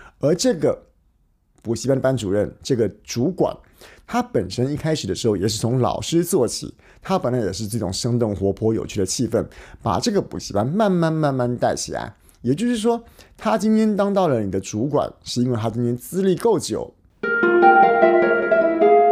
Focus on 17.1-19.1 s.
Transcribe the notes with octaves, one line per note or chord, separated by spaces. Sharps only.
A#4
F4
A#4 G5
A#4 F5
F4 E5
A#4 C#5
A#4
E5
E4
G#4 F5